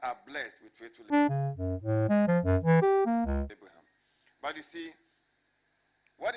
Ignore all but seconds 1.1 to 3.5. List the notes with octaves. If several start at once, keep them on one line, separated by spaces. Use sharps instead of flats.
D4
C#3
F#2
A2
G#3
F3
F#2
E3
G4
A#3
C#2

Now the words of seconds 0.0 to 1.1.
are blessed with faithful